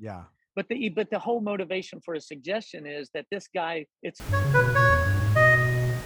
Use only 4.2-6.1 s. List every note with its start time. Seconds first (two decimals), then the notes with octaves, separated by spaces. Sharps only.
4.29 G2 C#5
4.44 C#3
4.54 B4
4.59 B2
4.75 A#2 C#5
4.90 E2
5.06 G2
5.20 G#2
5.36 B2 D#5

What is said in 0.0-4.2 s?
yeah But the but the whole motivation for his suggestion is that this guy, it's